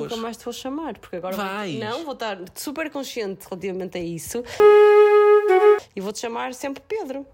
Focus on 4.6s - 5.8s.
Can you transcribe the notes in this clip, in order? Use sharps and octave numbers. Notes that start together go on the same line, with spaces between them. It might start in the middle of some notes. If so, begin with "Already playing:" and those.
Already playing: G#4
F#4
G#4